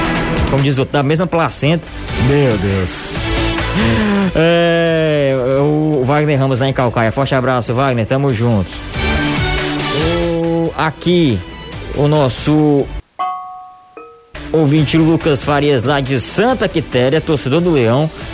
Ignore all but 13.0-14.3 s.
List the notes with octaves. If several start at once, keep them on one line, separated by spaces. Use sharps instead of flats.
F#5 C#6 D#6
A#4